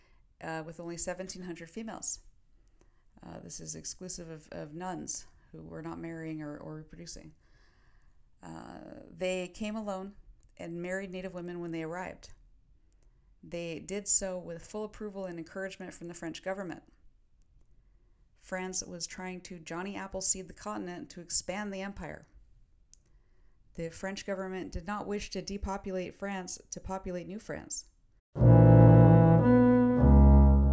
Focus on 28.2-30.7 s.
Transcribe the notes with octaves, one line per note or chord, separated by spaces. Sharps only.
A#1 E3
B3
C#2